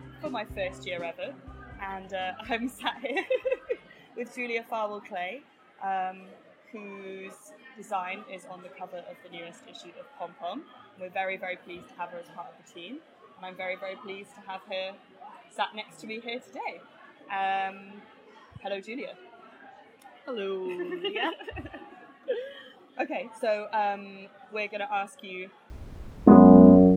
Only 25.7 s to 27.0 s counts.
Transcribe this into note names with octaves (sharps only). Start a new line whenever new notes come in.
F#2 G#3 B3